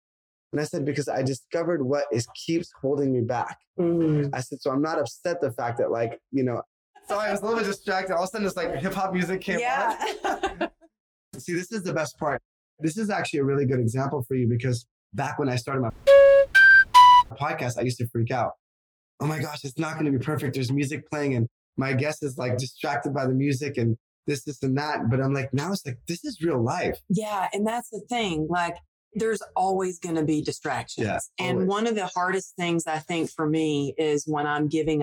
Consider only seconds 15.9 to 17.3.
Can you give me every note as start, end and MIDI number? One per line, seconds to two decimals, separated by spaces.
16.07 16.41 73
16.55 16.81 91
16.95 17.20 83